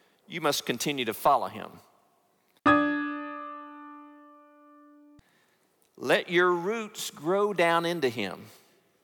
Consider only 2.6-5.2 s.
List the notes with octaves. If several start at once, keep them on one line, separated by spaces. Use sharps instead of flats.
D4 D#6 G#6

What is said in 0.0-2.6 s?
you must continue to follow him.